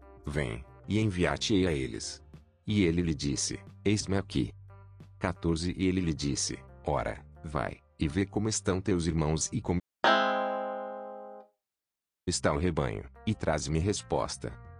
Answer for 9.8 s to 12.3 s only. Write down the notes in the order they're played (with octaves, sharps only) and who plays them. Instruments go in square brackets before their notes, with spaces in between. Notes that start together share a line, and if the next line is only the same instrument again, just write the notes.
[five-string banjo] G#3 C4 E4